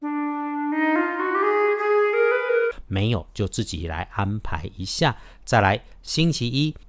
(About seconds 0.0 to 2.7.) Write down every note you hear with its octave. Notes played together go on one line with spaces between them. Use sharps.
D4
D#4
F4
F#4
G4
G#4
G#4
A#4
B4
A#4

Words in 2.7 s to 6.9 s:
没有就自己来安排一下。再来，星期一